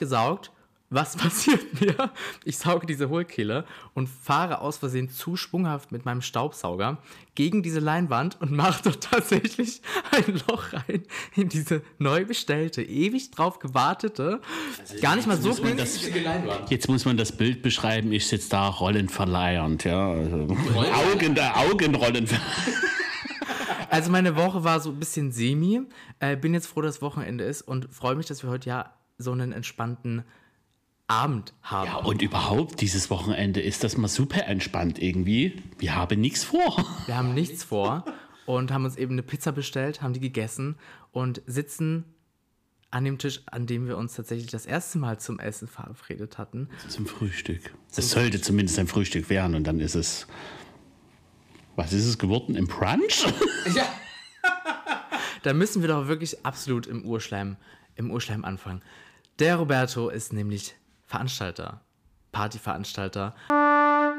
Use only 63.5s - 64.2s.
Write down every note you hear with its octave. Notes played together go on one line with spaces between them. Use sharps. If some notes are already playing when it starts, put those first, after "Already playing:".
Already playing: D4